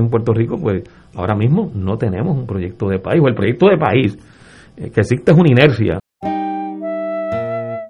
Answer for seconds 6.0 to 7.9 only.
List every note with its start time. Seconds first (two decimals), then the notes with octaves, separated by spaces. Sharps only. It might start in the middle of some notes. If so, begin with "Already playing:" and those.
6.23 G3 D#4 G5
6.81 E5
7.32 A#2